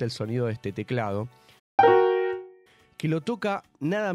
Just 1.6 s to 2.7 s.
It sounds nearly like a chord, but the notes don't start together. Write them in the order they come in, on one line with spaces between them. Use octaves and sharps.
G5 A#4 F#4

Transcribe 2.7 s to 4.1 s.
que lo toca nada